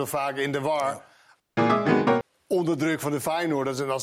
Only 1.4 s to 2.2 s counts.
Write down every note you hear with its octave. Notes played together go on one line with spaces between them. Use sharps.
A#2 E3 A#3 G#4
G#3 E5 D6 D#6
C3 D#3 F#3 G#3 B3
B2 A#3 A#4 C#5 F#5 G5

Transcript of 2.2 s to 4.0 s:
onder druk van de Feyenoorders. En als